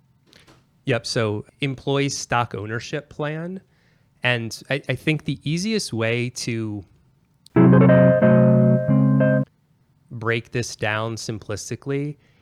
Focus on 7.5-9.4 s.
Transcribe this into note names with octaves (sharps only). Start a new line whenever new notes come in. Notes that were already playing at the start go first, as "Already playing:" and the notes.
C3 F#3 C4 E4 G#4
G#4 C5
A4 C#5
C5 D#5
C3 F#3 A3 C5 D#5
C#3 G#3 C4
C5 D#5